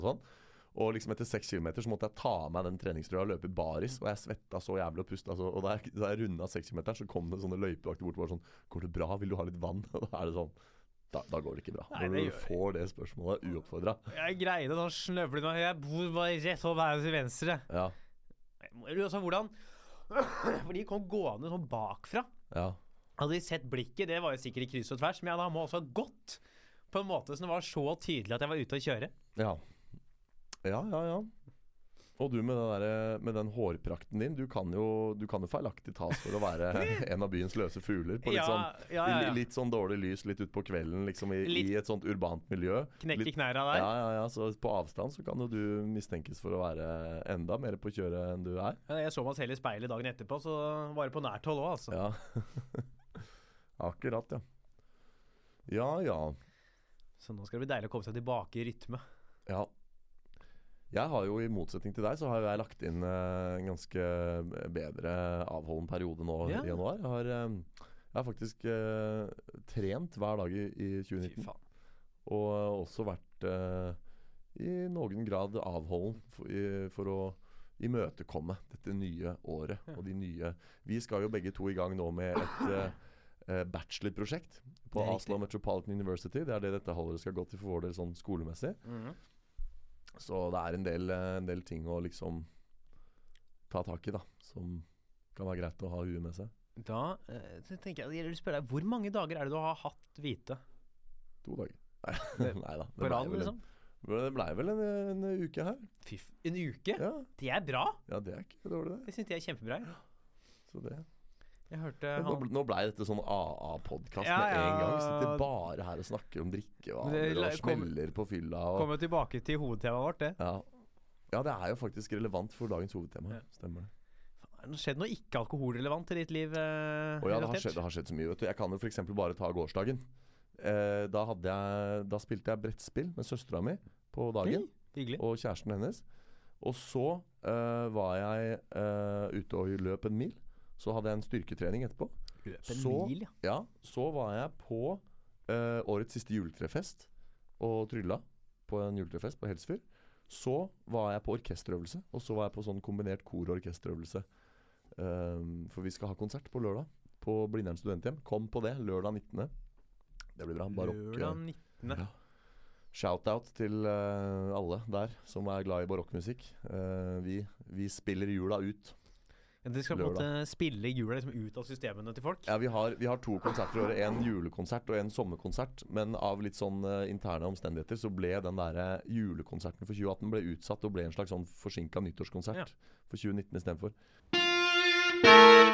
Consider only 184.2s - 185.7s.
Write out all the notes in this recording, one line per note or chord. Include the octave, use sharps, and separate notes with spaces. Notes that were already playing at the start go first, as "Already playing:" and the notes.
F4
A3 E4 A#4